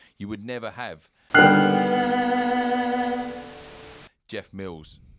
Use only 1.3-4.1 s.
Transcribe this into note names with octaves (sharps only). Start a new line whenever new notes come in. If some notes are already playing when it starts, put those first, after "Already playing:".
D3 D#3 G3 B3 G5 F6 F#6 C7